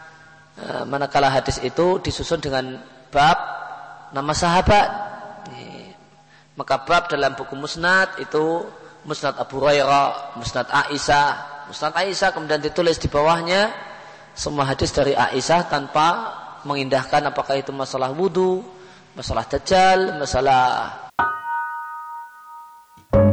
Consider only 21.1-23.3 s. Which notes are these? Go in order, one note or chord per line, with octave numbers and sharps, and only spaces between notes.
A#5 D#6 F#6
G2 G#3 C#5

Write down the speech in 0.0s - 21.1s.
E, manakala hadis itu disusun dengan bab nama sahabat. Maka bab dalam buku musnad itu musnad Abu Hurairah, musnad Aisyah, musnad Aisyah kemudian ditulis di bawahnya semua hadis dari Aisyah tanpa mengindahkan apakah itu masalah wudhu, masalah dajjal, masalah